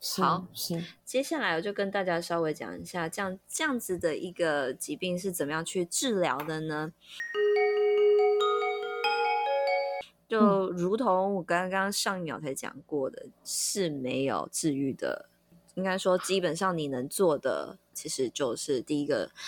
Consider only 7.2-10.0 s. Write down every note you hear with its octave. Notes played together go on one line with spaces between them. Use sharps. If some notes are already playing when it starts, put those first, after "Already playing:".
Already playing: A#6
G#4
F#5
G#4
G#4
F#5
A#4 D#6
F#5
A#4
A#4 G#5
F#5
C#5
F#5